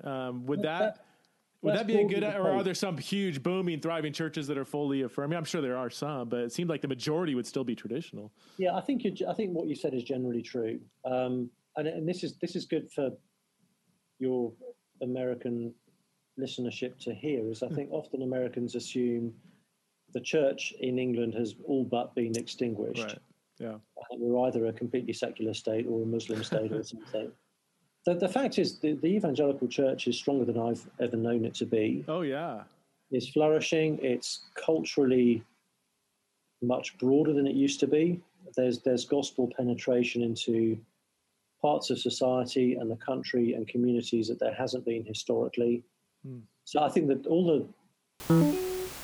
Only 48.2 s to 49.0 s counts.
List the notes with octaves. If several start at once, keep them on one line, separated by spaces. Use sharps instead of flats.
E3
D4
F#4